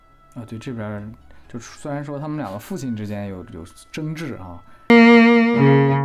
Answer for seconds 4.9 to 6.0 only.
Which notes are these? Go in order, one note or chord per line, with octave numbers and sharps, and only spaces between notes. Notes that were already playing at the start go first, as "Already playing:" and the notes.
Already playing: A#3
C#3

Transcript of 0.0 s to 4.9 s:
啊，对，这边就虽然说他们两个父亲之间有有争执啊，